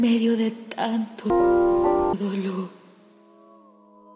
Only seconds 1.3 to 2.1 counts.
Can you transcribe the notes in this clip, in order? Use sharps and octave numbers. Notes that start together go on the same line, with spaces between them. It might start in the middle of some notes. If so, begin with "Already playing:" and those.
Already playing: C4 F4 A#4
G3
D4 G4 D5